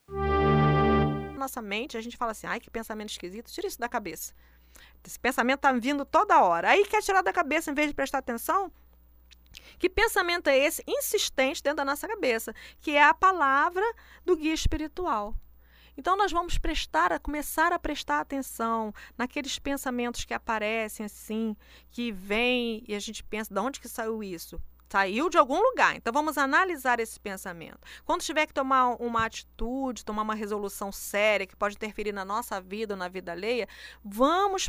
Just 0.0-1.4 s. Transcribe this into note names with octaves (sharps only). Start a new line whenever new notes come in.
D2 G4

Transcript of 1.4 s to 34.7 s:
nossa mente, a gente fala assim: ai, que pensamento esquisito, tira isso da cabeça. Esse pensamento está vindo toda hora. Aí quer tirar da cabeça em vez de prestar atenção? Que pensamento é esse insistente dentro da nossa cabeça? Que é a palavra do guia espiritual. Então nós vamos prestar, começar a prestar atenção naqueles pensamentos que aparecem assim, que vêm e a gente pensa, de onde que saiu isso? Saiu de algum lugar. Então vamos analisar esse pensamento. Quando tiver que tomar uma atitude, tomar uma resolução séria que pode interferir na nossa vida ou na vida alheia, vamos